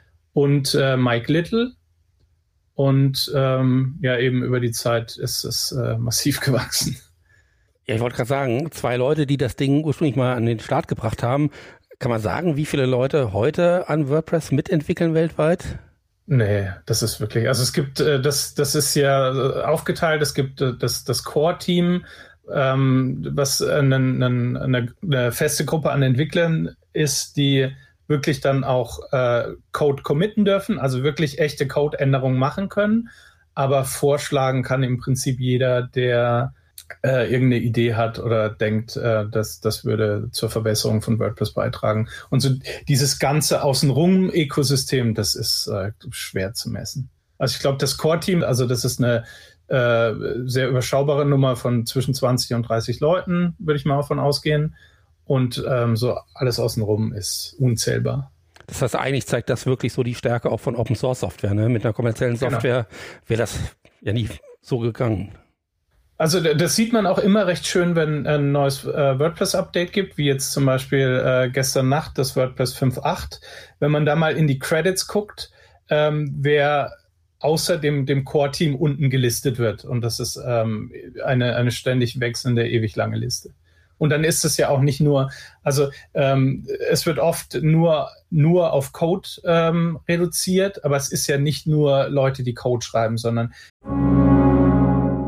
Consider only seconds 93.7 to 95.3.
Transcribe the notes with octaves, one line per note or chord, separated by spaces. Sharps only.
C#2 C3 F#3 G#3 C#4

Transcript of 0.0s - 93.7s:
und äh, Mike Little. Und ähm, ja, eben über die Zeit ist es äh, massiv gewachsen. Ja, ich wollte gerade sagen, zwei Leute, die das Ding ursprünglich mal an den Start gebracht haben. Kann man sagen, wie viele Leute heute an WordPress mitentwickeln weltweit? Nee, das ist wirklich, also es gibt, äh, das, das ist ja äh, aufgeteilt, es gibt äh, das, das Core-Team, ähm, was eine, eine, eine feste Gruppe an Entwicklern ist, die wirklich dann auch äh, Code committen dürfen, also wirklich echte Code-Änderungen machen können. Aber vorschlagen kann im Prinzip jeder, der äh, irgendeine Idee hat oder denkt, äh, dass das würde zur Verbesserung von WordPress beitragen. Und so dieses ganze Außenrum-Ökosystem, das ist äh, schwer zu messen. Also ich glaube, das Core-Team, also das ist eine äh, sehr überschaubare Nummer von zwischen 20 und 30 Leuten, würde ich mal davon ausgehen. Und ähm, so alles außenrum ist unzählbar. Das heißt, eigentlich zeigt das wirklich so die Stärke auch von Open Source Software. Ne? Mit einer kommerziellen genau. Software genau. wäre das ja nie so gegangen. Also das sieht man auch immer recht schön, wenn ein neues äh, WordPress-Update gibt, wie jetzt zum Beispiel äh, gestern Nacht das WordPress 5.8. Wenn man da mal in die Credits guckt, ähm, wer außer dem, dem Core-Team unten gelistet wird. Und das ist ähm, eine, eine ständig wechselnde, ewig lange Liste. Und dann ist es ja auch nicht nur, also ähm, es wird oft nur, nur auf Code ähm, reduziert, aber es ist ja nicht nur Leute, die Code schreiben, sondern